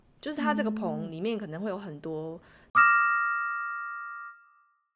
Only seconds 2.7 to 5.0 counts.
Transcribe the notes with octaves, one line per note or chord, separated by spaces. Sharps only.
D6 D#6 F6 A#6 E7